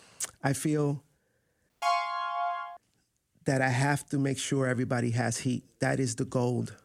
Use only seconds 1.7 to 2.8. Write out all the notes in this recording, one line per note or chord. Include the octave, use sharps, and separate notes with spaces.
F5 G#5 C6 C#6